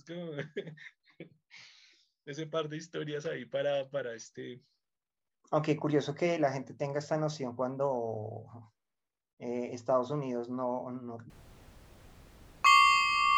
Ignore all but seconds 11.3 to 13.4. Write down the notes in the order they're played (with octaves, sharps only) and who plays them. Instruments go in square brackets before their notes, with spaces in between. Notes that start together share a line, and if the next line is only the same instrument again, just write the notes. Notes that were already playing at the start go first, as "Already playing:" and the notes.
[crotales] C#6 D6 C7 G7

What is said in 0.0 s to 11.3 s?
Es como ese par de historias ahí para, para este, aunque curioso que la gente tenga esta noción cuando eh, Estados Unidos no,